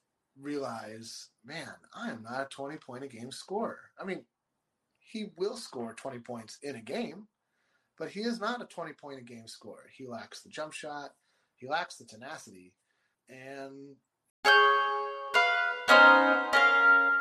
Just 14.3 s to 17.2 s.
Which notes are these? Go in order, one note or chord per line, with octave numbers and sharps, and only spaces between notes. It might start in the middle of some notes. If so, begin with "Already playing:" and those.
G#4 C#5 E6 G6
B4 F5
B3 C#4 D#4 C5
C#4 A#4 F5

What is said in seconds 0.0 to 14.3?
realize, man, I am not a 20 point a game scorer. I mean, he will score 20 points in a game, but he is not a 20 point a game scorer. He lacks the jump shot, he lacks the tenacity, and